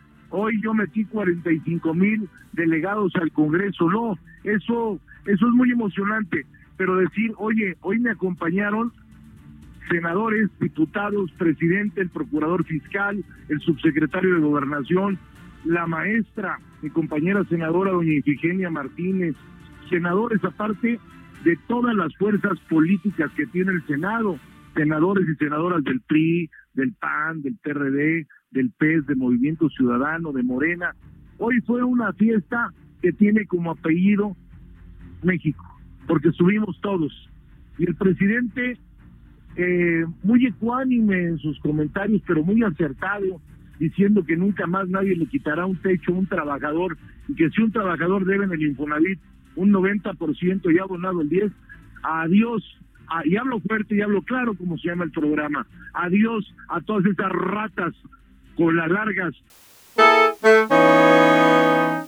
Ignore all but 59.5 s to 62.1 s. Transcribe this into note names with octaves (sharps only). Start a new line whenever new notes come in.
A#3 E4 G#4 A4
A3
E3 B3 C#4 D#4 C#5